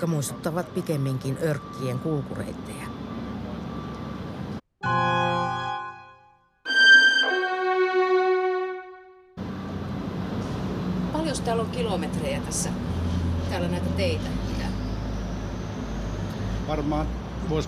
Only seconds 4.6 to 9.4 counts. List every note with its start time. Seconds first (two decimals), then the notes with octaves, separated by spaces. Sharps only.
4.84 F#1 B2 F3 G4 G5 G#5 C6 F#6
6.70 G6
7.31 F#4